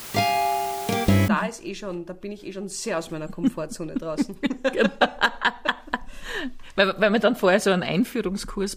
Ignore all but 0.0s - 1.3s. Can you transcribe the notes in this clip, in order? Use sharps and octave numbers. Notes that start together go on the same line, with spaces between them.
G4 F5 G#5
A#3 G4
G2 C4 C#4 E4